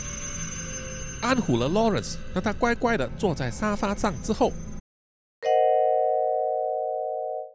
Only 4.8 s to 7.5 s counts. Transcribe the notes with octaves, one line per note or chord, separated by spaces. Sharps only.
A#4 C5 D#5 F#5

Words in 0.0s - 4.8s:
安抚了 Lawrence，让他乖乖的坐在沙发上之后，